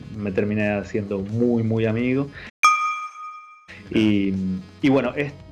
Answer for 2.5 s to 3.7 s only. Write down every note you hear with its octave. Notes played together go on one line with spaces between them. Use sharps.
D#6 D7